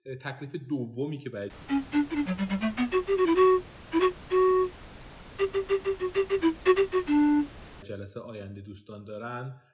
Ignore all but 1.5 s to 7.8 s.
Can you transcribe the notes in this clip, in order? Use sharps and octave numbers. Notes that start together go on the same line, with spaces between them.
C#4
D4
E4
D4
F#3
G3
G3
A3
B3
F#4
G4
F#4
E4
F#4
E4
F#4
F#4
G4
G4
G4
G4
F#4
G4
G4
E4
F#4
G4
F#4
D4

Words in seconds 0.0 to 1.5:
تکلیف دومی که برای